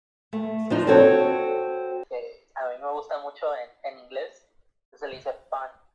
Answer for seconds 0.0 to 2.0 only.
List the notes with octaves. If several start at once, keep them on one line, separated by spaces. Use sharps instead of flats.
A3
F3 D4 D#4
C4 F#4 A4 C#5